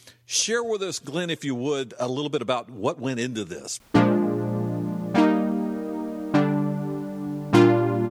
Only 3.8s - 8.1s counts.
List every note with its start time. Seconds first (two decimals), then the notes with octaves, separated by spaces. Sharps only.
3.94 A#2 F3 G#3 D4
5.14 G3 A#3 D#4
6.34 D3 G3 D4
7.53 A#2 G3 D4 F4